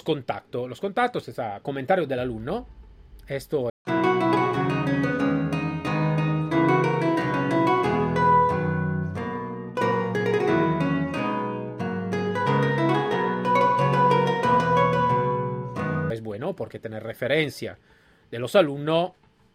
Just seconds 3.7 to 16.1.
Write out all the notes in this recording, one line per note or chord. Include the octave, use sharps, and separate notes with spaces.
B1 B2 F#3 A#3 E4
F#4
E4
G#4
F#4
D#2 C#3 F#3 F#4
D#4
C#4
B3
E2 D#3 G#3 C#4
D#4
D#2 D#3 G#3 B3 D#4
D#4
C#2 C#3 E3 A#3 E4
F#4
A#4
E4
C#2 B2 F#3 B3 D#4
C#4
E4
F#4
E2 B2 G#3 B3 G#4
B4
F#2 D#3 F#3
B1 B2 A#3
B4
A#2 F#3 A#3 A#4
G#4
A#4
G#4
F#4
E2 D#3 F#3 A#3 E4
C#4
B1 B2 G#3 B3 D#4
G#2 F#3 A#3
G#4
B4
C#2 C#3 G#3 B3 A#4
A#4
E4
F#4
G#4
B1 B2 F#3 B3 A#4
B4
C#5
B4
C#2 C#3 F#3 B3 C#5
B4
A#4
A#4
E2 B2 A#3 B4
B4
C#5
B4
C#2 B2 F#3
F#2 D#3 G#3 B3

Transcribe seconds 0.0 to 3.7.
contactos. Los contactos, es comentario del alumno. Esto